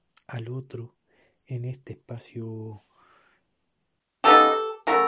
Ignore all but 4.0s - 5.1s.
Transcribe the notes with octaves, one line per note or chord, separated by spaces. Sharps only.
C#3 F#3 B3 D#4 G4 A4
C#3 F#3 A3 A#4